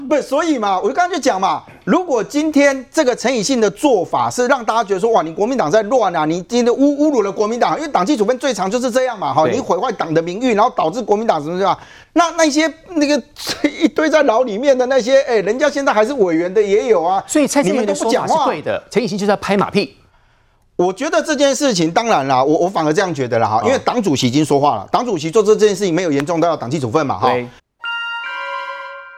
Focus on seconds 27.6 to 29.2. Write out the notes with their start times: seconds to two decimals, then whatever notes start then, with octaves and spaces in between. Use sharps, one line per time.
27.84 A#5 F6 F7
28.24 C#5 B5 C6 G6 D7